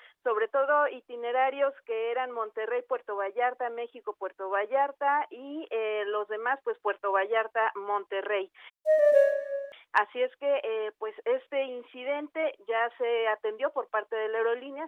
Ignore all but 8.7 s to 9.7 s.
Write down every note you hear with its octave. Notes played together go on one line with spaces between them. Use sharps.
D#5
D5
C#5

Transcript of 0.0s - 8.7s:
sobre todo itinerarios que eran Monterrey, Puerto Vallarta, México, Puerto Vallarta y eh, los demás pues Puerto Vallarta, Monterrey.